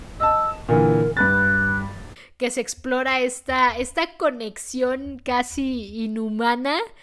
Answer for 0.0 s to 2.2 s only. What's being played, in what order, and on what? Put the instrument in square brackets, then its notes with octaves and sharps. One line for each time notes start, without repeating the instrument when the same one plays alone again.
[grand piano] D#5 A5 [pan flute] E6
[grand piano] A#2 D3 E3 [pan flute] A#4
[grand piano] G2 B4 A6 [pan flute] F#6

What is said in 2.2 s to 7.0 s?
que se explora esta, esta conexión casi inhumana